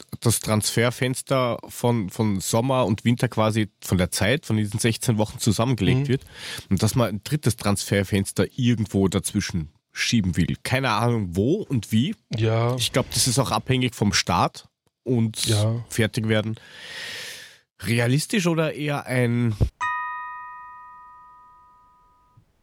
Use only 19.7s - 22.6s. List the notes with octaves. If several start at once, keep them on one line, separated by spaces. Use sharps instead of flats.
B5 D#6 A#6